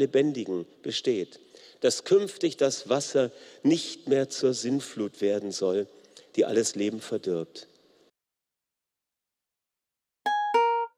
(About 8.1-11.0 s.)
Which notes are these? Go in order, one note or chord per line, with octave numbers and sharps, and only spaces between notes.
G#5
A#4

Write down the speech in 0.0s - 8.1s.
Lebendigen besteht, dass künftig das Wasser nicht mehr zur Sinnflut werden soll, die alles Leben verdirbt.